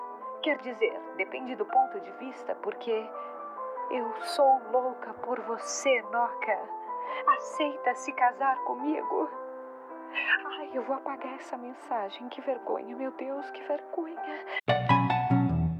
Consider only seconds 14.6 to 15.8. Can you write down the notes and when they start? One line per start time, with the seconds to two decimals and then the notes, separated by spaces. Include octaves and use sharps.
14.69 B1 D5 F#5
14.89 B2 F#3 C#4 G#5 B5
15.09 B1 F#5 A5
15.30 B2 F#3 C#4
15.49 E2